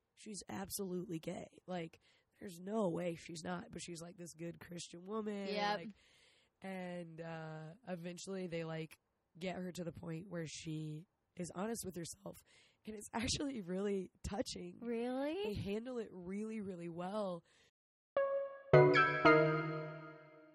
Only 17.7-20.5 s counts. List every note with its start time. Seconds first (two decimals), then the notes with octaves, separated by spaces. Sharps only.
18.17 C#5
18.73 D3 F#4 B4 D#5 C7
18.94 E6 G6 G#6 C#7 D7
19.25 D#3 E4 A#4 D#5 F6 C7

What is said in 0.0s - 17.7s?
She's absolutely gay. Like, there's no way she's not. But she's like this good Christian woman. Yep. Like, and uh, eventually they like get her to the point where she is honest with herself. And it's actually really touching. Really they handle it really, really well.